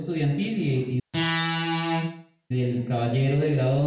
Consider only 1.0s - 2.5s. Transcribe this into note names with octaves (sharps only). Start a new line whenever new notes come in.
E3